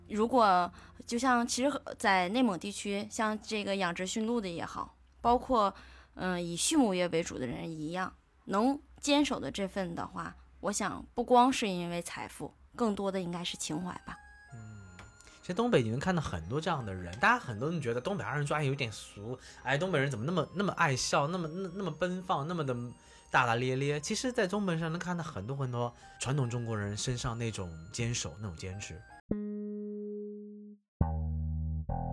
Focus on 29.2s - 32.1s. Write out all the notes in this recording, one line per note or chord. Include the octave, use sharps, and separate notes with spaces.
G#3
D#2
E1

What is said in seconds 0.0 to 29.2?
如果就像其实，在内蒙地区，像这个养殖驯鹿的也好，包括嗯以畜牧业为主的人一样，能坚守的这份的话，我想不光是因为财富，更多的应该是情怀吧。嗯其实东北你能看到很多这样的人，大家很多人觉得东北二人转有点俗，哎，东北人怎么那么那么爱笑，那么那那么奔放，那么的大大咧咧？其实，在东北上能看到很多很多传统中国人身上那种坚守、那种坚持。